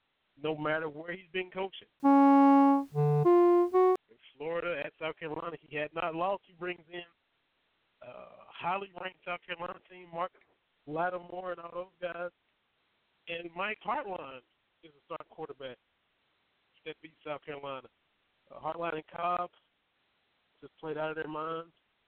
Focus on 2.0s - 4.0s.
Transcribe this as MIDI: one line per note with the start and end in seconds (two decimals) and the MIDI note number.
2.04 2.79 61
2.94 3.24 50
3.25 3.63 65
3.74 3.93 66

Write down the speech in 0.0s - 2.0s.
no matter where he's been coaching.